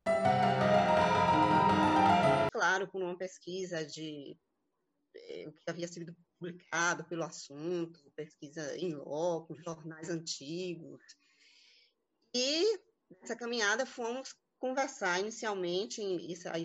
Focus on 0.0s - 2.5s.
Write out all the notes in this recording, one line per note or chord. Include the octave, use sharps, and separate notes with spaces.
G3 E5
C3 F#5
G3 F5
F2 D#5
F5
F2
A#5
F2 B5
F2 A#5
A#5
D#3
B5
G3 A#5
F2 A#5
A5
G3
G5
F2 F5
C#3 E5